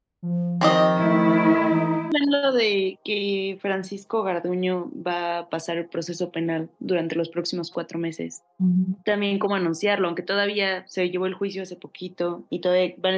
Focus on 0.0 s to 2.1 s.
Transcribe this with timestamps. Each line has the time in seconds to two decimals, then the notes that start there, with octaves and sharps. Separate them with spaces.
0.23 F3
0.61 D#3 C4 G4 D#5
0.98 A3 E4
1.70 E3 D#4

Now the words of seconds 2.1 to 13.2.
Hablando de que Francisco Garduño va a pasar el proceso penal durante los próximos cuatro meses. También cómo anunciarlo, aunque todavía se llevó el juicio hace poquito y todavía van a